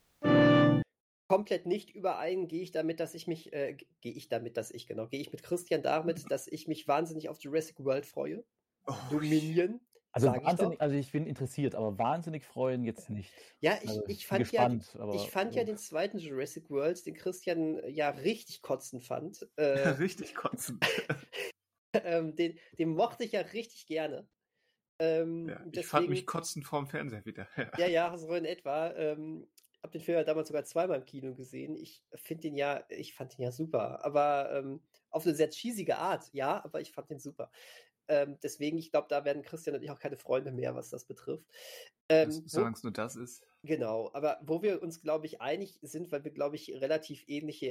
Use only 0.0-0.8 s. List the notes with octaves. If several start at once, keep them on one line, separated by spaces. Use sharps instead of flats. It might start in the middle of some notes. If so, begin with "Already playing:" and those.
B2 D3 E3 F#3 A#3 C4 D4 D5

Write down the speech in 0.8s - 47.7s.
komplett nicht überein gehe ich damit, dass ich mich, äh, gehe ich damit, dass ich, genau, gehe ich mit Christian damit, dass ich mich wahnsinnig auf Jurassic World freue. Oh, Dominion. Also wahnsinnig, ich also ich bin interessiert, aber wahnsinnig freuen jetzt nicht. Ja, ich, also, ich fand, gespannt, ja, ich fand ja den zweiten Jurassic World, den Christian äh, ja richtig kotzen fand. Äh, richtig kotzen. ähm, den, den mochte ich ja richtig gerne. Ähm, ja, ich deswegen, fand mich kotzen vorm Fernseher wieder. Ja, ja, ja so in etwa. Ähm, hab den Film ja damals sogar zweimal im Kino gesehen. Ich finde den ja, ich fand den ja super. Aber ähm, auf eine sehr cheesige Art, ja, aber ich fand den super. Ähm, deswegen, ich glaube, da werden Christian und ich auch keine Freunde mehr, was das betrifft. Ähm, Solange es nur das ist. Genau, aber wo wir uns, glaube ich, einig sind, weil wir, glaube ich, relativ ähnliche